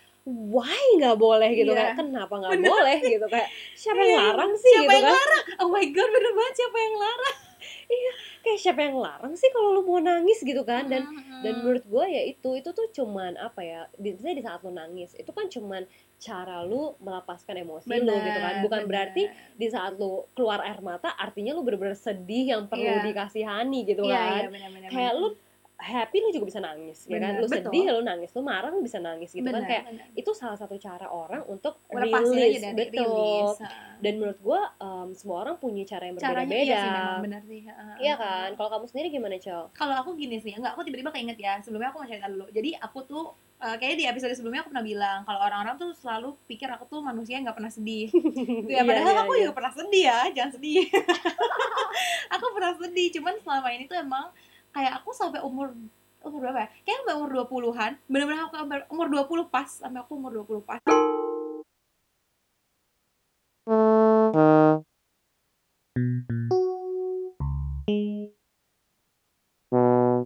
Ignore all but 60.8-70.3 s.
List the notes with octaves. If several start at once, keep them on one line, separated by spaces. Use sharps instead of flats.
D#4 F4 A4 A#4 G5 C6
A3
D#3
B2
A#2
F#4
C#2
G#3
B2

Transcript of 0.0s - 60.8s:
why nggak boleh gitu? Iya. kayak kenapa nggak Bener. boleh? gitu. Kayak siapa yang Iya, larang sih? siapa gitu yang kan. larang? Oh my god bener banget siapa yang larang? Kayak siapa yang larang sih kalau lu mau nangis? gitu kan. Dan Hmm. dan menurut gue ya itu itu tuh cuman apa ya di, misalnya di saat lu nangis itu kan cuman cara lu melepaskan emosi lu gitu kan. Bukan berarti di saat lu keluar air mata artinya lu bener-bener sedih yang perlu Iya. dikasihani gitu iya kan. iya benar benar kayak lu happy lu juga bisa nangis ya kan Bener, lu betul. sedih lu nangis lu marah lu bisa nangis gitu kan kayak itu salah satu cara orang untuk dari betul release. dan menurut gue em, semua orang punya cara yang berbeda-beda iya sih memang benar sih Heeh. Iya kan kalau kamu sendiri gimana Cel? kalau aku gini sih enggak aku tiba-tiba keinget ya sebelumnya aku mau cerita dulu jadi aku tuh eh, kayaknya di episode sebelumnya aku pernah bilang kalau orang-orang tuh selalu pikir aku tuh manusia yang nggak pernah sedih Iya, ya padahal iya, aku iya. juga pernah sedih ya jangan sedih aku pernah sedih cuman selama ini tuh emang kayak aku sampai umur umur berapa ya? Kayaknya sampai umur 20-an Bener-bener aku sampai umur 20 pas Sampai aku umur 20 pas